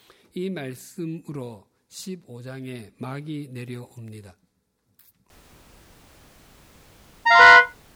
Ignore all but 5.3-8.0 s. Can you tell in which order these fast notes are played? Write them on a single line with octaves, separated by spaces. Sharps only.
A#5 F5 C6 B4